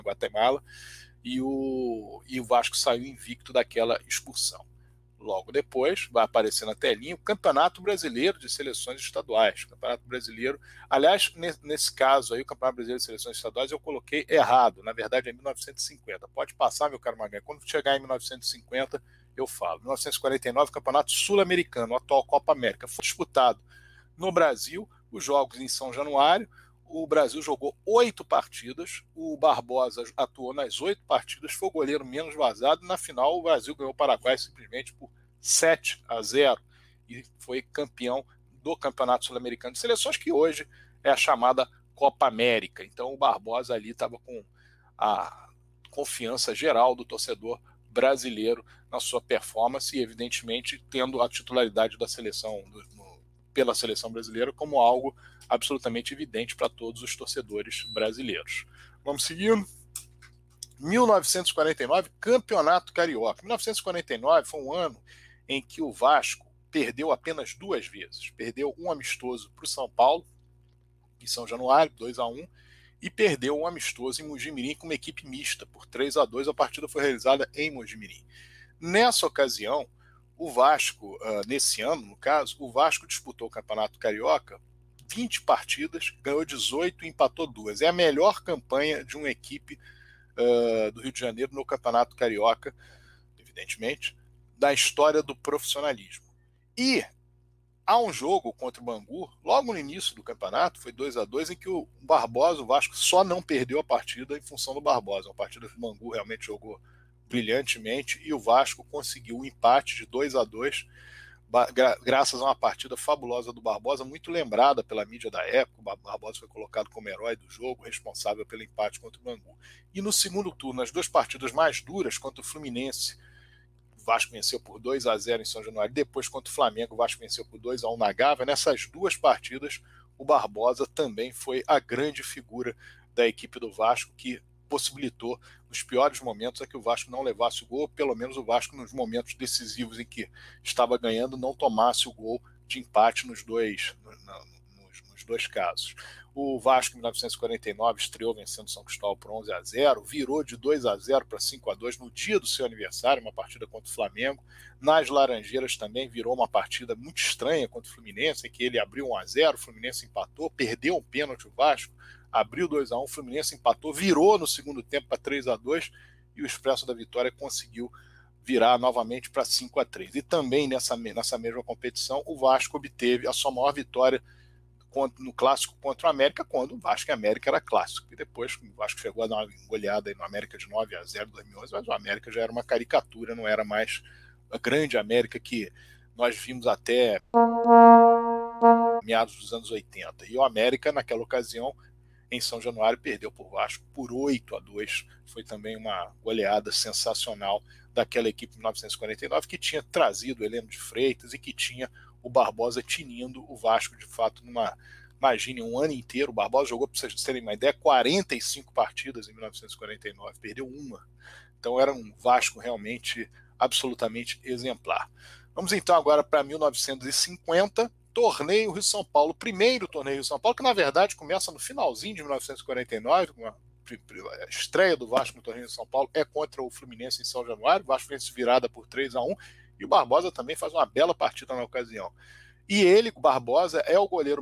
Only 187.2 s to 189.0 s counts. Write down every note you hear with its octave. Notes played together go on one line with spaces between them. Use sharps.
A#3
A#3
A#3